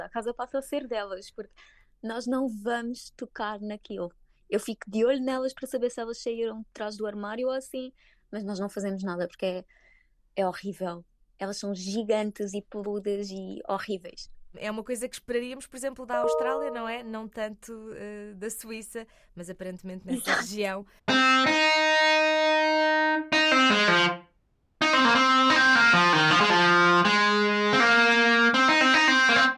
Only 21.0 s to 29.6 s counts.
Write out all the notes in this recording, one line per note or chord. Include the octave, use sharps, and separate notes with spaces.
C4
D#4
D#4
C4
G#3
F3
D#4
C4
A#3
C4
D#4
C4
A#3
F3
D#3
F3
G#3
F3
G#3
C4
A#3
C4
D#4
C4
D#4
C4
A#3
C4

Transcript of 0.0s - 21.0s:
A casa passa a ser delas, porque nós não vamos tocar naquilo. Eu fico de olho nelas para saber se elas saíram de trás do armário ou assim, mas nós não fazemos nada porque é, é horrível. Elas são gigantes e peludas e horríveis. É uma coisa que esperaríamos, por exemplo, da Austrália, não é? Não tanto uh, da Suíça, mas aparentemente nessa região uh,